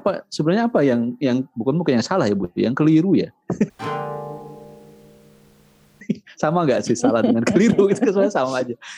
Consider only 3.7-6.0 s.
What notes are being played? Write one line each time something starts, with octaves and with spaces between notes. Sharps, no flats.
D3 F3 G#3 A#3 D4 G4